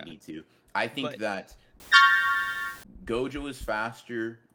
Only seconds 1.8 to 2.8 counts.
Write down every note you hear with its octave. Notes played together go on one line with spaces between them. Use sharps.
C#6 F6 G6 A6 A#6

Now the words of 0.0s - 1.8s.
need to. I think But- that